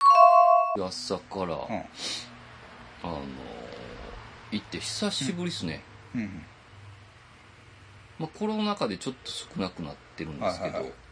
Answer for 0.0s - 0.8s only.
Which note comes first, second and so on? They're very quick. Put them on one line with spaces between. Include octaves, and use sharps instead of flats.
C#6 C6 F5 E5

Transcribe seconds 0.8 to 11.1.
で朝から、うん。あの行って久しぶりですね、うん。まあ、コロナ禍でちょっと少なくなってるんですけど、はいはいはい。